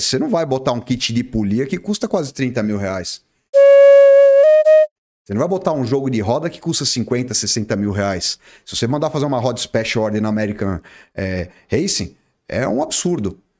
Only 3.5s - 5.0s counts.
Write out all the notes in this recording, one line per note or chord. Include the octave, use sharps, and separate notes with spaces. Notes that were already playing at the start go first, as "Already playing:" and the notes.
C#5
D#5
D#5